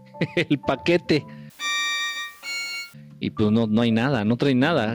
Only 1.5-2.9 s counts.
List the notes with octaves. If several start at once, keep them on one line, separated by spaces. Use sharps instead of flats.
D6 A#6
F6 C#7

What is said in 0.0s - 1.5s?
el paquete.